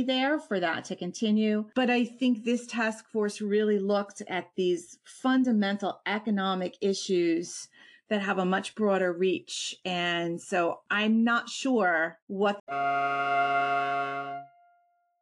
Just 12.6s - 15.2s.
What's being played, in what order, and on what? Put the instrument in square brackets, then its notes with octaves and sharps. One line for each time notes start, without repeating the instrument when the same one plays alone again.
[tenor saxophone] C#3 [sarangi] F5